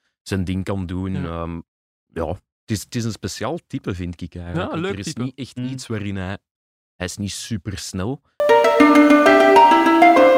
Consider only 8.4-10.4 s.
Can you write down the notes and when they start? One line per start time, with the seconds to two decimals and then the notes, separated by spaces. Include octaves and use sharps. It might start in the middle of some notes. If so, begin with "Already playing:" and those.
Already playing: D5
8.49 A#4
8.64 E5
8.80 D4
8.95 D4
9.10 D4
9.26 G4 E5
9.40 G4
9.56 A#5
9.71 E4
9.86 E4
10.02 F5
10.16 D4 C5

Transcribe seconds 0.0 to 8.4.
zijn ding kan doen. Ja. Ja, ja het, is, het is een speciaal type, vind ik eigenlijk. Ja, een leuk er is type. niet echt Mm. iets waarin hij... Hij is niet super snel.